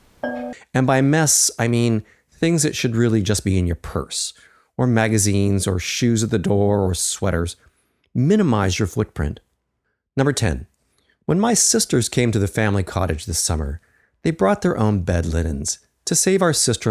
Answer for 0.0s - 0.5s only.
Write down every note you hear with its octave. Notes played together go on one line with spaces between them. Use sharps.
B3 D5